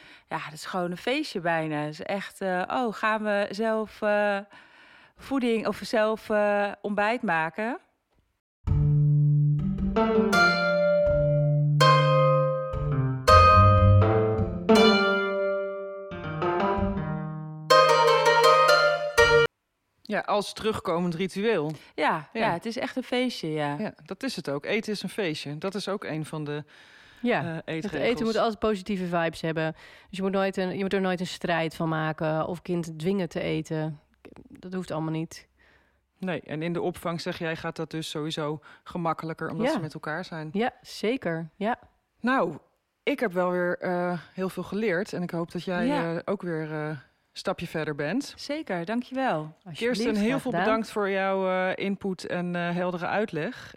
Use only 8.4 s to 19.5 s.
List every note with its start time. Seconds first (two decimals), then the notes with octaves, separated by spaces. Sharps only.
8.67 D3
9.59 G3
9.78 G3
9.96 A3
10.15 G3
10.33 F3 D5 F5
11.06 D3
11.81 C5 D#5
12.73 D3
12.91 C3
13.28 F2 C5 D#5
13.52 G2
13.77 G2
14.01 A2
14.38 F3
14.69 A3
14.75 G3 D5 F5
16.11 F3
16.23 D#3
16.42 F3
16.60 G3
16.78 G3
16.97 D#3
17.70 C5 D#5
17.89 A#4 D5
18.07 A4 C5
18.26 A#4 D5
18.44 C5 D#5
18.68 D5 F5
19.18 D3 A#4 D5